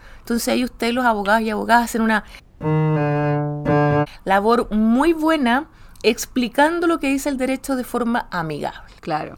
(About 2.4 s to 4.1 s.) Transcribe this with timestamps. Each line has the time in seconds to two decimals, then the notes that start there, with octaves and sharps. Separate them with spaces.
2.62 D#3
2.96 D3
3.66 D3